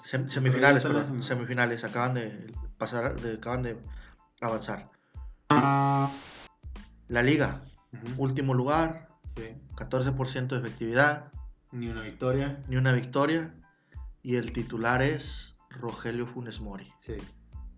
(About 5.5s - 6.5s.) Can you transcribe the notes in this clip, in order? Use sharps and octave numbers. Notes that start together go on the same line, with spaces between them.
D3
B2
C#3